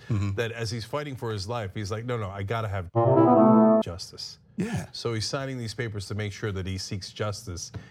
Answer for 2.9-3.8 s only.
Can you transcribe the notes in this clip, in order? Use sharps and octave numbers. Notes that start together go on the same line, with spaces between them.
A#2
C3
E4
B3
A3